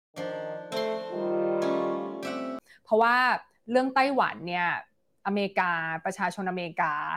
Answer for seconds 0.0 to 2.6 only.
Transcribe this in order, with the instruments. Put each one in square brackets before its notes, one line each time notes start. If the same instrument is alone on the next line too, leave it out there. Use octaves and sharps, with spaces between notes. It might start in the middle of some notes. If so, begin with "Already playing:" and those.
[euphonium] D#3 [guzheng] F3 D4
[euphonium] A3 [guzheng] C4 C6
[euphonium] D#3 [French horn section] G3 F4
[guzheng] A3 C#4
[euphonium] C4 [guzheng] G4 E5 F#5